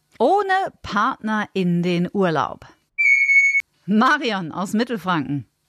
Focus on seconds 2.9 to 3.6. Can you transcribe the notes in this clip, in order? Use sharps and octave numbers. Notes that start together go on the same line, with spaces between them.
D7
C#7
C#7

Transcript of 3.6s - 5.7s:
Marion aus Mittelfranken.